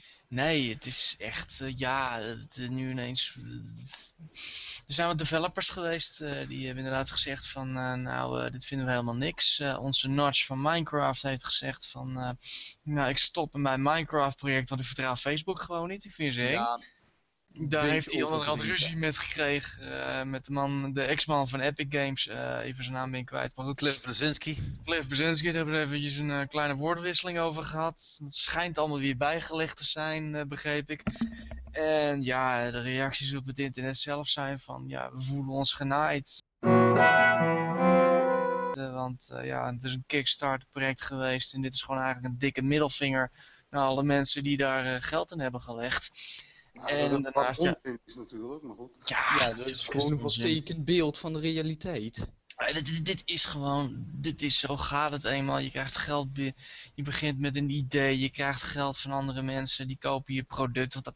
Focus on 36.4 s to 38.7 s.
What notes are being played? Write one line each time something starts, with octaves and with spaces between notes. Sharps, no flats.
A#2 E3 F#3
E5 F#5 G#5 B5 F#6
E3
F#3 C4 F4
B4